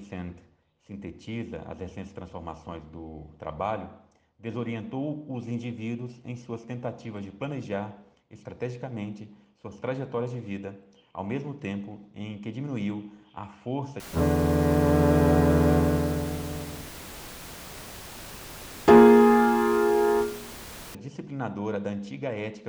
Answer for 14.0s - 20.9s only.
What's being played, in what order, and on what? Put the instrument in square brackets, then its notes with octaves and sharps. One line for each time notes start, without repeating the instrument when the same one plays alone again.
[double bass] E2 D3
[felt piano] A#3 F4 G#4